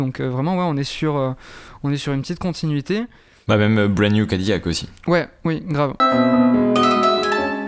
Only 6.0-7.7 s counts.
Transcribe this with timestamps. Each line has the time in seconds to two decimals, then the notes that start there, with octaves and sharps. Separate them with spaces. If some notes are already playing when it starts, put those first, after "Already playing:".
Already playing: C4 E5
6.11 B2
6.33 B2
6.54 G#3
6.75 F#4 D#5
6.83 E5
6.91 D#5
6.96 G#3
7.03 E5
7.18 G#3
7.23 G#5
7.32 A5
7.38 C#4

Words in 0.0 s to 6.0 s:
Donc euh, vraiment, ouais, on est sur, euh, on est sur une petite continuité. Bah, même euh, Brand New Cadillac aussi. Ouais, oui, grave.